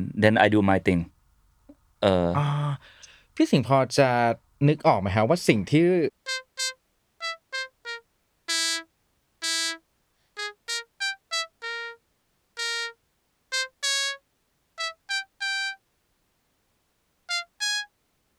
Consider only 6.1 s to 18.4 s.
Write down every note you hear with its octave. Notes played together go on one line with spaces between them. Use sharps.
C5
C5
E5
C5
A#4
E4
E4
G#4
A#4
G5
E5
A#4
A#4
C5
C#5
E5
G5
G5
F5
G#5